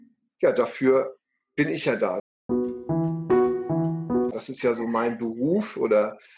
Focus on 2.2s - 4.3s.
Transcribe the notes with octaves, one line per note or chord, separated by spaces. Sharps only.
B3 F#4
E3
B3 F#4
E3
B3 F#4